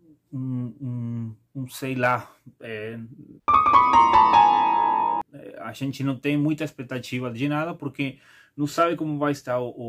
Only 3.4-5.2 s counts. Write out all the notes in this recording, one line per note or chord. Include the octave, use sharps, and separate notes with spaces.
D6
C#6 D#6
D6
B5 C#6
A#5 C6
A5 B5
G#5 A#5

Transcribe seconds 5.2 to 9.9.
a gente não tem muita expectativa de nada, porque não sabe como vai estar o,